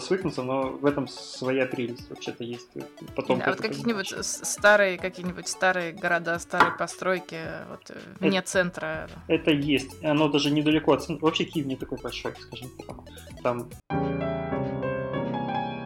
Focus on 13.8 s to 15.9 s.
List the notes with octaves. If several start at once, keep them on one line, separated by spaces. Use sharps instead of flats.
E2 C#3 G3 C#4 G5
E5
C#2 C3 G3 C#5
C5
C#2 C3 E3 G3 A#3 C#5
G#5
G5
G#5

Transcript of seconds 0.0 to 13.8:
свыкнуться, но в этом своя прелесть вообще-то есть. Потом да, вот какие-нибудь старые, какие-нибудь старые города, старые постройки, вот э, вне это, центра. Это есть. Оно даже недалеко от центра. Вообще Киев не такой большой, скажем так. Там